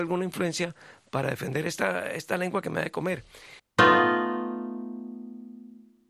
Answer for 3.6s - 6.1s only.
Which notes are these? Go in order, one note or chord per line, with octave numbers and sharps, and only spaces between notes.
A3 B3 D#4 F4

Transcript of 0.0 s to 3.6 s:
alguna influencia para defender esta, esta lengua que me da de comer.